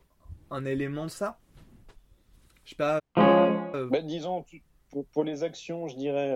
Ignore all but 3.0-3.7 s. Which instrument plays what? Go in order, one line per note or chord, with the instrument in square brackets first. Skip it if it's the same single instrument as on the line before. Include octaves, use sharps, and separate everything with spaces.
[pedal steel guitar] F3 G#3 C#4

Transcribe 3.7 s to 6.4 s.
Euh... Ben, disons, pour, pour, les actions, je dirais.